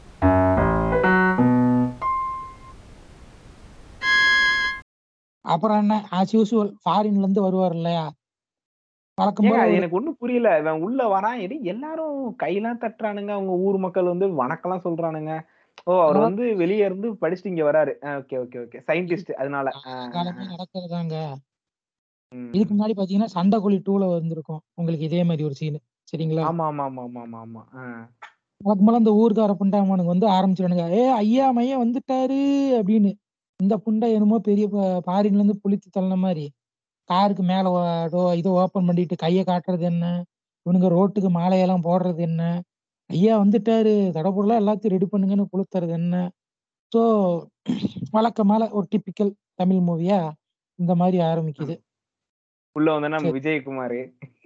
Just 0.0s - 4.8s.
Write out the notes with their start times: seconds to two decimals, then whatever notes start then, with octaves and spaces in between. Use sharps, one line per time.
0.22 F#2
0.57 A1
0.92 B4
1.03 F#3
1.38 B2
2.02 C6
4.03 C6 G#6